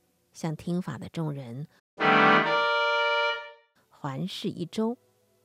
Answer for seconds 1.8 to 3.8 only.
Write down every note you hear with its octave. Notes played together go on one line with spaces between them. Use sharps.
D#3 E3 G3 A3 B3 D4
A#4 D5